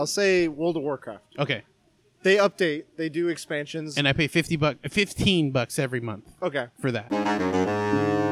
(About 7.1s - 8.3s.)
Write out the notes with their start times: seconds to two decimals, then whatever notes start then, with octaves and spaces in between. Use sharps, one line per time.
7.11 G#2 D4
7.25 G#2
7.38 F#2 D4
7.52 F#2
7.65 G#2 G#3
7.93 D3